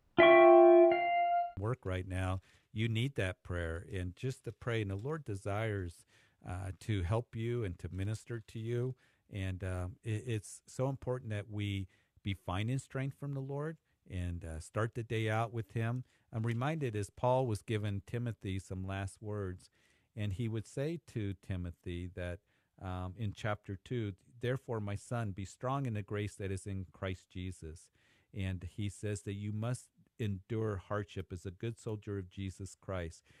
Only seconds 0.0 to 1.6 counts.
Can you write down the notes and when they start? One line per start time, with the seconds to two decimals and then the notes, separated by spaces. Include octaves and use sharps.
0.18 F4 E5 G5 C#6
0.92 F5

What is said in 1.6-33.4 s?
work right now, you need that prayer and just to pray. And the Lord desires uh, to help you and to minister to you. And um, it, it's so important that we be finding strength from the Lord and uh, start the day out with Him. I'm reminded as Paul was giving Timothy some last words, and he would say to Timothy that um, in chapter 2, Therefore, my son, be strong in the grace that is in Christ Jesus. And he says that you must endure hardship as a good soldier of Jesus Christ.